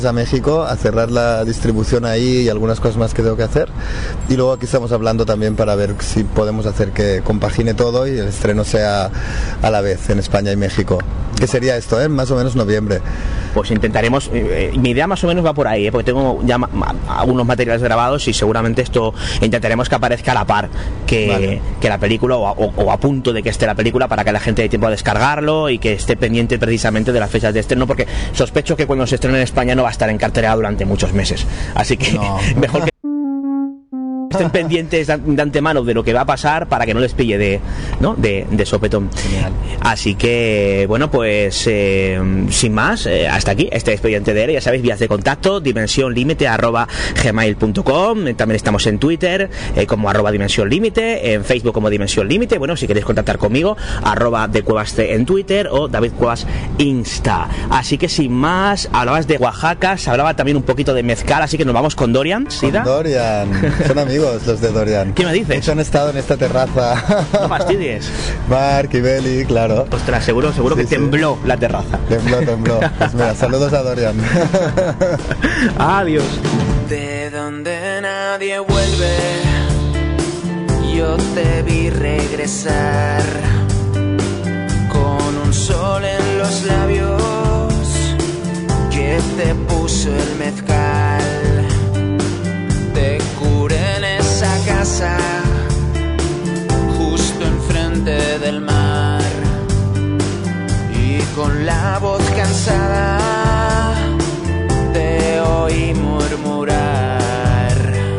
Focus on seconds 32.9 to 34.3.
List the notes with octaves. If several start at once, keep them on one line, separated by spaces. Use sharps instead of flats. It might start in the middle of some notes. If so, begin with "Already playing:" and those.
D4
C#4
C#4
C4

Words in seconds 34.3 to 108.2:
estén pendientes de antemano de lo que va a pasar para que no les pille de, ¿no? de, de sopetón. Así que, bueno, pues eh, sin más, eh, hasta aquí este expediente de ERE. Ya sabéis, vías de contacto, dimensión límite arroba gmail.com. También estamos en Twitter eh, como arroba dimensión límite, en Facebook como dimensión límite. Bueno, si queréis contactar conmigo, arroba de cuevas en Twitter o David Cuevas Insta. Así que sin más, hablabas de Oaxaca, se hablaba también un poquito de mezcal, así que nos vamos con Dorian. ¿Sida? Dorian, son amigos los de Dorian. ¿Qué me dices? Hecho, han estado en esta terraza. No fastidies. Mark y Beli, claro. Ostras, seguro, seguro que tembló la terraza. Tembló, tembló. Pues mira, saludos a Dorian. Adiós. De donde nadie vuelve, yo te vi regresar con un sol en los labios que te puso el mezcal. Te curé en esa casa, justo enfrente del mar, y con la voz cansada te oí murmurar.